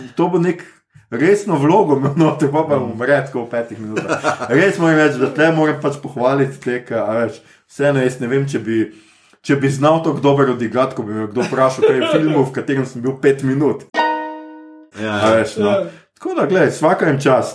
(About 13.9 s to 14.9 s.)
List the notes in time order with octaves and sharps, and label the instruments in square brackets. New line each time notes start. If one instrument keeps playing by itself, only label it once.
[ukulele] D#4 B4 D#5 A#5